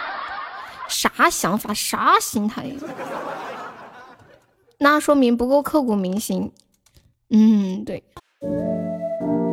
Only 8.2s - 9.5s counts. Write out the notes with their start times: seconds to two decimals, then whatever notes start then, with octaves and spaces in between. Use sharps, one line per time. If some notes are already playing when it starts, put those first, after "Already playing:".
8.42 G2 F3 A3 D4 C#5
8.62 E5
9.20 D3 F3 A#3 D4 G4 E5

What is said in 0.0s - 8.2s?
啥想法？啥心态？那说明不够刻骨铭心。嗯，对